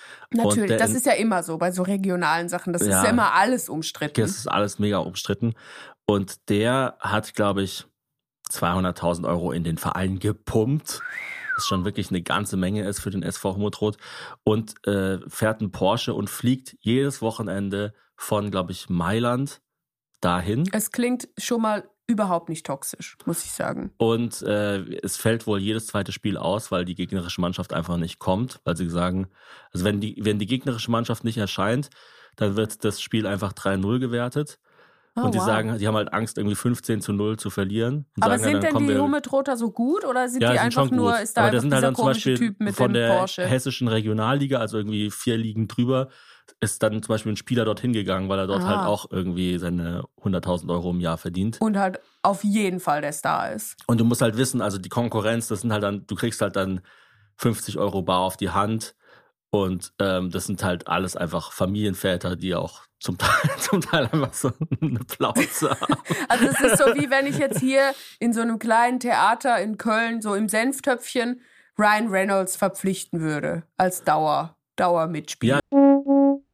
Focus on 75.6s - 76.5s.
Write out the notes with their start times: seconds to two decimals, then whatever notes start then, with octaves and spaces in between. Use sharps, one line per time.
75.73 C#4
76.07 C#4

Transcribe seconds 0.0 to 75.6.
Natürlich, der das ist ja immer so bei so regionalen Sachen. Das ist Ja. ja immer alles umstritten. Das ist alles mega umstritten. Und der hat, glaube ich, 200.000 Euro in den Verein gepumpt. Was schon wirklich eine ganze Menge ist für den SV Hummetrot. Und äh, fährt einen Porsche und fliegt jedes Wochenende von, glaube ich, Mailand dahin. Es klingt schon mal überhaupt nicht toxisch, muss ich sagen. Und äh, es fällt wohl jedes zweite Spiel aus, weil die gegnerische Mannschaft einfach nicht kommt, weil sie sagen, also wenn die, wenn die gegnerische Mannschaft nicht erscheint, dann wird das Spiel einfach 3-0 gewertet. Oh, und die wow. sagen, die haben halt Angst, irgendwie 15 zu 0 zu verlieren. Und Aber sagen dann, sind denn kommen die Hummetroter so gut oder sind ja, die sind einfach schon nur, ist da Aber einfach das sind halt dieser dann zum komische Beispiel Typ mit von der Porsche? hessischen Regionalliga, also irgendwie vier Ligen drüber, ist dann zum Beispiel ein Spieler dorthin gegangen, weil er dort Ah. halt auch irgendwie seine 100.000 Euro im Jahr verdient. Und halt auf jeden Fall der Star ist. Und du musst halt wissen, also die Konkurrenz, das sind halt dann, du kriegst halt dann 50 Euro bar auf die Hand. Und ähm, das sind halt alles einfach Familienväter, die auch zum Teil, zum Teil einfach so eine Plauze haben. Also es ist so wie wenn ich jetzt hier in so einem kleinen Theater in Köln so im Senftöpfchen Ryan Reynolds verpflichten würde als Dauer Dauermitspieler.